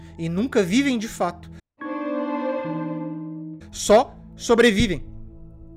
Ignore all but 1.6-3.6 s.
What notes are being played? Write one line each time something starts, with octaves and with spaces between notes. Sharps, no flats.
B3 D4 D#4 C5 C#6 G#6
E3 D#4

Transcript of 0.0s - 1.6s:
E nunca vivem de fato.